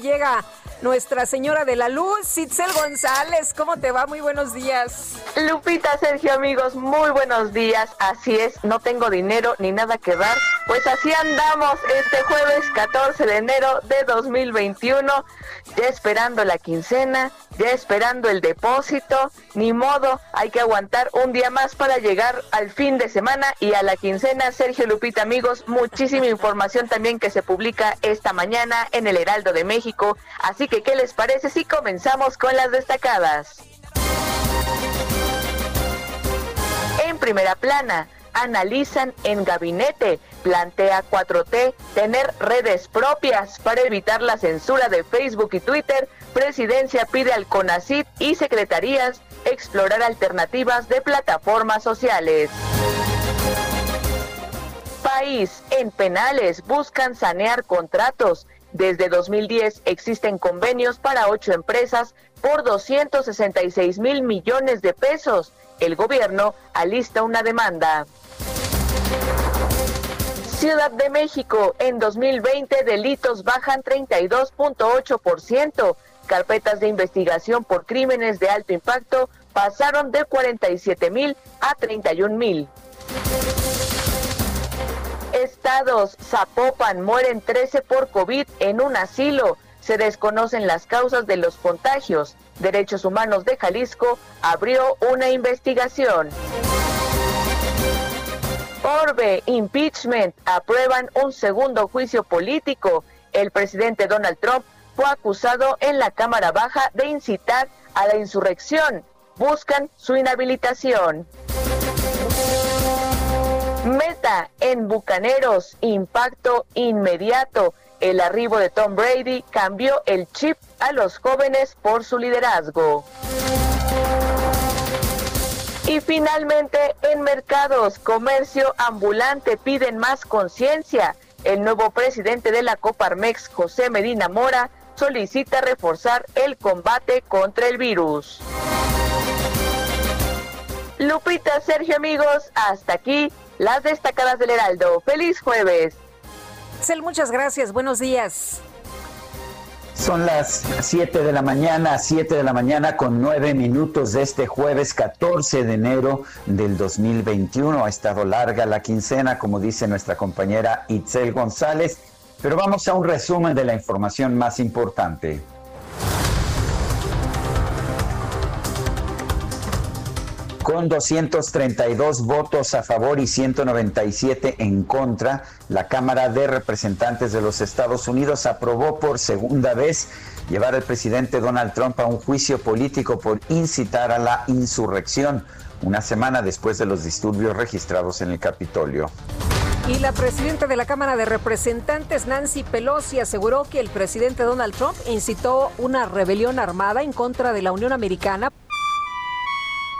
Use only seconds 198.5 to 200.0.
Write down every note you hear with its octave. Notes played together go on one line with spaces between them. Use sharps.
D6
B5
C#6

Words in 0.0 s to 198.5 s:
llega nuestra Señora de la Luz, Citzel González. ¿Cómo te va? Muy buenos días. Lupita, Sergio, amigos, muy buenos días. Así es, no tengo dinero ni nada que dar. Pues así andamos este jueves 14 de enero de 2021, ya esperando la quincena, ya esperando el depósito. Ni modo, hay que aguantar un día más para llegar al fin de semana y a la quincena. Sergio Lupita, amigos, muchísima información también que se publica esta mañana en el Heraldo de México. Así que, ¿qué les parece si comenzamos con las destacadas? En primera plana, analizan en gabinete, plantea 4T tener redes propias para evitar la censura de Facebook y Twitter. Presidencia pide al CONACID y secretarías explorar alternativas de plataformas sociales. País, en penales buscan sanear contratos desde 2010 existen convenios para ocho empresas por 266 mil millones de pesos. El gobierno alista una demanda. Ciudad de México, en 2020 delitos bajan 32.8%. Carpetas de investigación por crímenes de alto impacto pasaron de 47 mil a 31 mil. Estados, Zapopan, mueren 13 por COVID en un asilo. Se desconocen las causas de los contagios. Derechos Humanos de Jalisco abrió una investigación. Orbe, impeachment, aprueban un segundo juicio político. El presidente Donald Trump fue acusado en la Cámara Baja de incitar a la insurrección. Buscan su inhabilitación. Meta en Bucaneros, impacto inmediato. El arribo de Tom Brady cambió el chip a los jóvenes por su liderazgo. Y finalmente, en mercados, comercio ambulante piden más conciencia. El nuevo presidente de la Coparmex, José Medina Mora, solicita reforzar el combate contra el virus. Lupita, Sergio, amigos, hasta aquí las destacadas del Heraldo. Feliz jueves. Cel, muchas gracias. Buenos días. Son las 7 de la mañana, 7 de la mañana con 9 minutos de este jueves 14 de enero del 2021. Ha estado larga la quincena, como dice nuestra compañera Itzel González, pero vamos a un resumen de la información más importante. Con 232 votos a favor y 197 en contra, la Cámara de Representantes de los Estados Unidos aprobó por segunda vez llevar al presidente Donald Trump a un juicio político por incitar a la insurrección, una semana después de los disturbios registrados en el Capitolio. Y la presidenta de la Cámara de Representantes, Nancy Pelosi, aseguró que el presidente Donald Trump incitó una rebelión armada en contra de la Unión Americana,